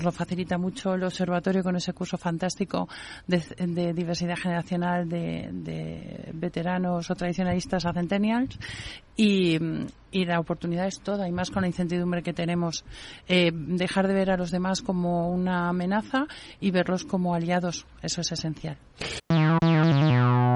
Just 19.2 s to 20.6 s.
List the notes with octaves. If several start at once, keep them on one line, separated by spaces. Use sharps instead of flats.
E3
D#3
E3
E3
D#3
E3
C#3
D#3
B2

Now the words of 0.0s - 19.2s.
lo facilita mucho el observatorio con ese curso fantástico de, diversidad generacional de, de, veteranos o tradicionalistas a centennials. Y, y la oportunidad es toda, y más con la incertidumbre que tenemos. Eh, dejar de ver a los demás como una amenaza y verlos como aliados, eso es esencial.